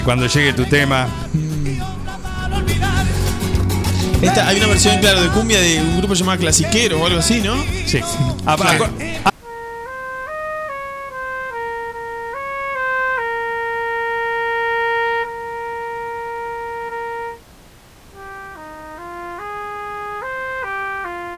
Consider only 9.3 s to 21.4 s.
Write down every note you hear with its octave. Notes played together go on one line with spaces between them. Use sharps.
A#4
C5
D#5
C#5
C5
A#4
A#4
C#5
C5
A#4
A#4
A#4
G4
D#4
F4
G#4
C5
G4
F4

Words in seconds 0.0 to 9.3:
cuando llegue tu tema. Esta, hay una versión, claro, de cumbia de un grupo llamado Clasiquero o algo así, ¿no? Sí. Ha, ha